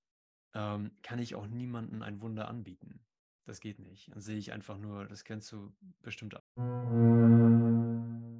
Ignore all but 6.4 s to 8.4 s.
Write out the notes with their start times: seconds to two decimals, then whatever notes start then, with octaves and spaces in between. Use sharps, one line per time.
6.58 B2
6.87 A#2